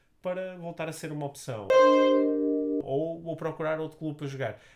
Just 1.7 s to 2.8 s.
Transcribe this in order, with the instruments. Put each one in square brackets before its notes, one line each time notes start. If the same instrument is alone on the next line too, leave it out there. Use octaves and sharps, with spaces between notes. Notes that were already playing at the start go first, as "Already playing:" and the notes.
Already playing: [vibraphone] A#4 D#5 [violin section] C5
[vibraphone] D4
G4
A#4